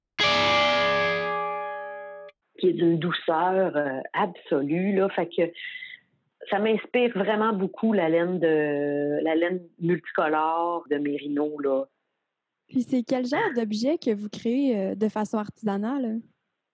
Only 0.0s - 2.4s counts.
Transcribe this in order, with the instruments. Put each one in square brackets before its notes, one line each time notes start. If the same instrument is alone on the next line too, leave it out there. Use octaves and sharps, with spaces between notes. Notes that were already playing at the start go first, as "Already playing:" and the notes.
[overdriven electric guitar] G#4 D5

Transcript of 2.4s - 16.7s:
qui est d'une douceur euh, absolue, là. Fait que ça m'inspire vraiment beaucoup la laine de la laine multicolore de Mérino là. Puis c'est quel genre d'objet que vous créez euh, de façon artisanale?